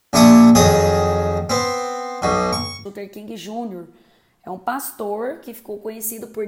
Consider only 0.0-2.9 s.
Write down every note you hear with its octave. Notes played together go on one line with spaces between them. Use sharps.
A#1 D4 E4 C#6 D#6
F2 D#3 F#3 G#4 D#6
B3 C4
B1 B2
C#6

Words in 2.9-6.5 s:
Luther King Jr. é um pastor que ficou conhecido por